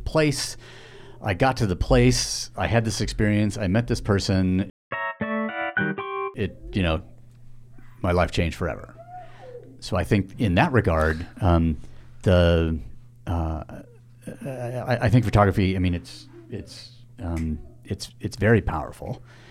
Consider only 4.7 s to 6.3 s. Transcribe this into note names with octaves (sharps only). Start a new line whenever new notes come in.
C#5 E5 A#5
A3 D5 E5 C#6
E4 D5 F5 F#5
D#3 F#3 G3 G5 F#6
G4 G5 C6 C#6